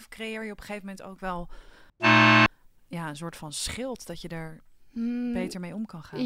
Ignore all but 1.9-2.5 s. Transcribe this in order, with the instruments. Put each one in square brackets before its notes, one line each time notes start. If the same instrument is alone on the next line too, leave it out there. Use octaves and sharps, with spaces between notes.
[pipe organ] A#2 A3 D#4 A5